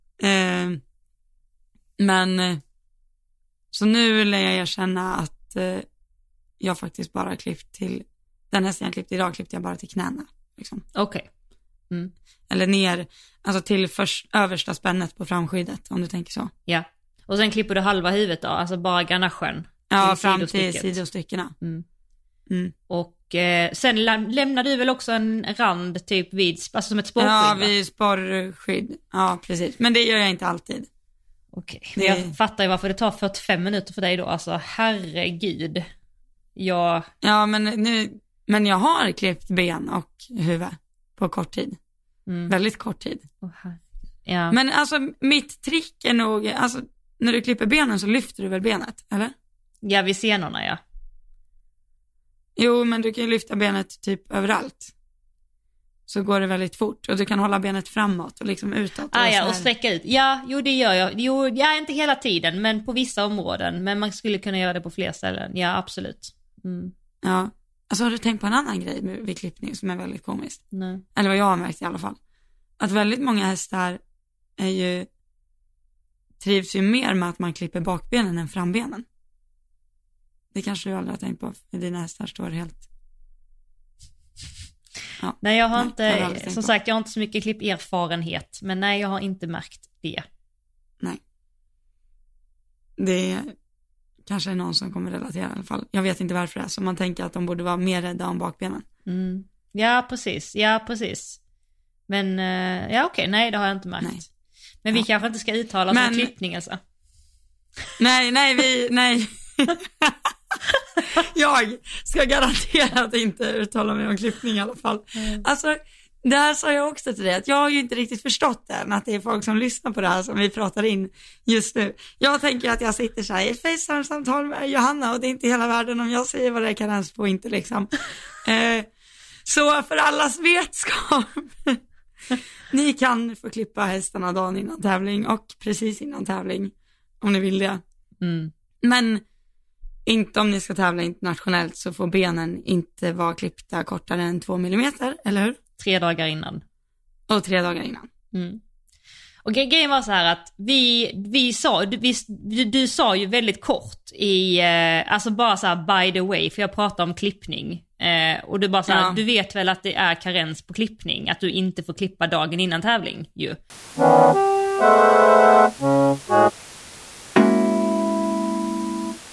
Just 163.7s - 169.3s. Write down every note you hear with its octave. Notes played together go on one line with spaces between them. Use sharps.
D#3 E3 B3 C#4 D4
G4
G#3 A3 B3 C5 E5 F#5
C#3 C#4
A2 G#3 F#4 G#4
G#3 A#3 C#4 E4 F#4